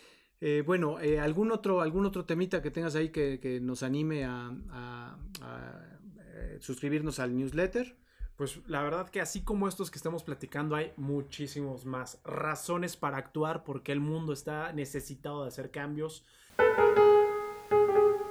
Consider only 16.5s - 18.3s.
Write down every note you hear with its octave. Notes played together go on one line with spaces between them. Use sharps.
A4 B4
G#4 A#4
G#4
G#4
G4
G#4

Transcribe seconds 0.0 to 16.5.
Eh, bueno, eh, ¿algún, otro, ¿algún otro temita que tengas ahí que, nos anime a, eh, suscribirnos al newsletter? Pues la verdad que así como estos que estamos platicando hay muchísimos más razones para actuar porque el mundo está necesitado de hacer cambios.